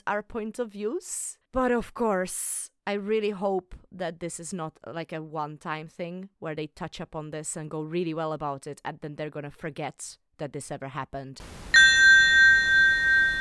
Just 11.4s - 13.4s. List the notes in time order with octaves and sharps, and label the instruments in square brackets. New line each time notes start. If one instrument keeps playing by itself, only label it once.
[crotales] G6 A#6